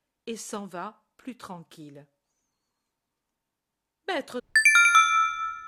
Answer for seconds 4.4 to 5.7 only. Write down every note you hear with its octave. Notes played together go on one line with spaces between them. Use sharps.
A6
D7
F6
D7
E6